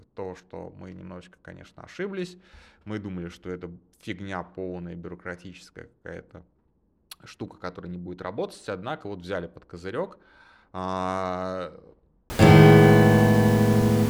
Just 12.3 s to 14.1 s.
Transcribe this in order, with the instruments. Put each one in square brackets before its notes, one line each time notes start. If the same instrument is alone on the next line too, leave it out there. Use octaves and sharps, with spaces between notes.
[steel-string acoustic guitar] A2 D#3 G#3 B3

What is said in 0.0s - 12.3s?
то, что мы немножечко, конечно, ошиблись. Мы думали, что это фигня полная, бюрократическая какая-то штука, которая не будет работать. Однако вот взяли под козырек а,